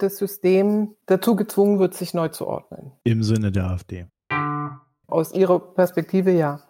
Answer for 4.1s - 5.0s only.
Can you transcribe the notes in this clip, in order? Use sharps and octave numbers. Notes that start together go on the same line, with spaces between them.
D3 G4